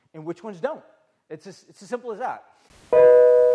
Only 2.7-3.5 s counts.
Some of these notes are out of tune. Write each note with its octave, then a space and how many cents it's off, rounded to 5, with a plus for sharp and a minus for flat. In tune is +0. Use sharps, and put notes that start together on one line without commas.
B4 -5 D#5 +0